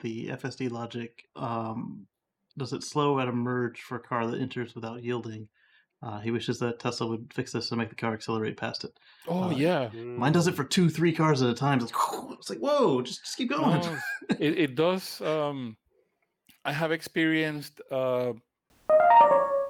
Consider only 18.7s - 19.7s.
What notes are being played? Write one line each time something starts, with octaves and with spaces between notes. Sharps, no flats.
D#5
F5
A#5
D5
C#5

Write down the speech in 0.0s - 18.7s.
the FSD logic. Um, does it slow at a merge for a car that enters without yielding? Uh, he wishes that Tesla would fix this and make the car accelerate past it. Oh Uh, yeah, Mine does it for two, three cars at a time. It's like, it's like whoa, just, just keep going. No, it, it does. Um, I have experienced uh,